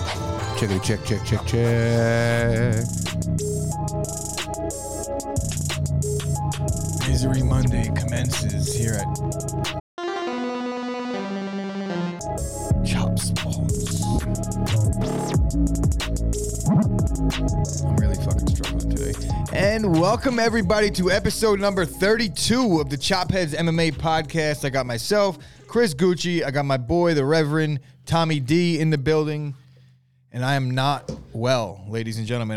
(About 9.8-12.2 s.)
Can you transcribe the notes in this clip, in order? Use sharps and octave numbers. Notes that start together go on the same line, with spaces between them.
F4
G4
F4
B3
G3
F3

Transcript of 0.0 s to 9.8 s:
Checkity check, check, check, check. Misery Monday commences here at